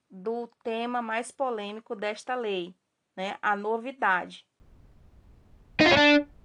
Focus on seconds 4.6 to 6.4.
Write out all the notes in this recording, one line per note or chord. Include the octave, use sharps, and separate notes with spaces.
D#4
F4
C#4
D4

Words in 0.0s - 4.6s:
do tema mais polêmico desta lei, né? A novidade.